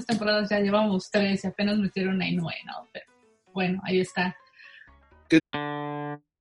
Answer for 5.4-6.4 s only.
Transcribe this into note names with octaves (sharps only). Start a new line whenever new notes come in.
D3